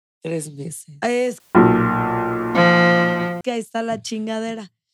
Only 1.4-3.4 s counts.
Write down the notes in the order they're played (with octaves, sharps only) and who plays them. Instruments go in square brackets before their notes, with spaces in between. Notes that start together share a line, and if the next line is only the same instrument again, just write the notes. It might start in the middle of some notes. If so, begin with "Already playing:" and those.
[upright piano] B1 A#2
[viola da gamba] F3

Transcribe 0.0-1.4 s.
tres meses. Es